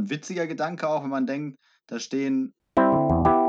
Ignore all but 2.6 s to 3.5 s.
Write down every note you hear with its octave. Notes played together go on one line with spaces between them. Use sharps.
G3 C4 E4
D3
E2
B3 E4 G4